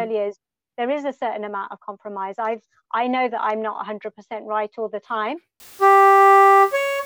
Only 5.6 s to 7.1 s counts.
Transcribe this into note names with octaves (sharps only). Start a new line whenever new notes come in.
G4
C#5